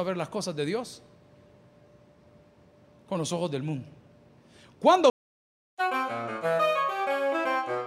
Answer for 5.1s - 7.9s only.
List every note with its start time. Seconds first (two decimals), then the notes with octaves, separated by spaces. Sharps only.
5.79 F#4
5.92 C4
6.08 A#2
6.28 A2
6.42 E3
6.59 D#5
6.76 C#5
6.89 G4
7.07 C#4
7.33 E4
7.45 C4
7.68 B2